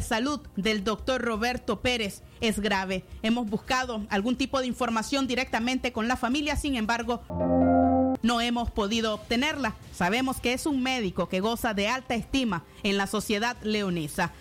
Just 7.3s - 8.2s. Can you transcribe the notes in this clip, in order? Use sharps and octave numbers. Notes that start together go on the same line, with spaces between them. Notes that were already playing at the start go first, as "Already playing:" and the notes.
Already playing: F2
C4 D#5
C4 F5
C4 G5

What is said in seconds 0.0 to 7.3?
salud del doctor Roberto Pérez es grave. Hemos buscado algún tipo de información directamente con la familia, sin embargo,